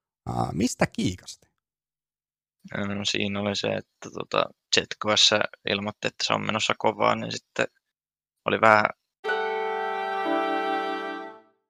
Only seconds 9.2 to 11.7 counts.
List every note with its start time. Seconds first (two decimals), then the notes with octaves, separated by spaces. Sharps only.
9.25 G3 A3 G4 A4 F#5
10.26 D4 E4